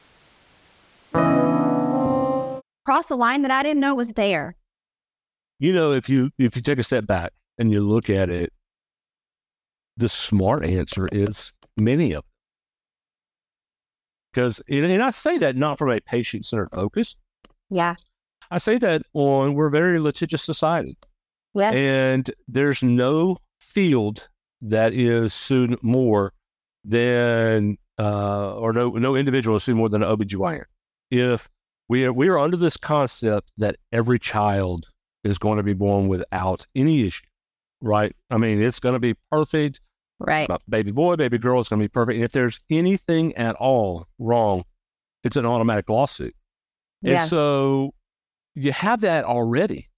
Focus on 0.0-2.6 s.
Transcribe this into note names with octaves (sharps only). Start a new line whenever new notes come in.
C#3 E3 B3 C#4 D4 D#5
C4